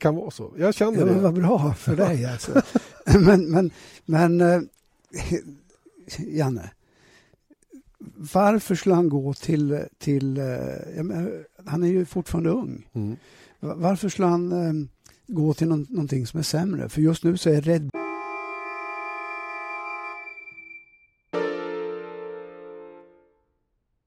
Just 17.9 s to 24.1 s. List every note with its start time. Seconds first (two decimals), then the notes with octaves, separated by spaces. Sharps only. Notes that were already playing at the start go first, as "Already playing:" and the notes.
17.94 E4 F4 G4 G#4 E5 D7
21.33 F3 D4 A4 A#4 D5